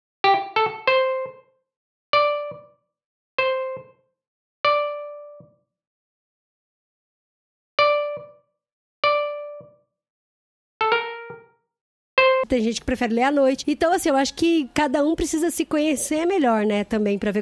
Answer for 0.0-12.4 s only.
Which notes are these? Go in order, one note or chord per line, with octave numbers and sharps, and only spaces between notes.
G4
A4
C5
D5
C5
D5
D5
D5
A4
A#4
C5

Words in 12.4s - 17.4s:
tem gente que prefere ler à noite. Então assim, eu acho que cada um precisa se conhecer melhor, né, também pra ver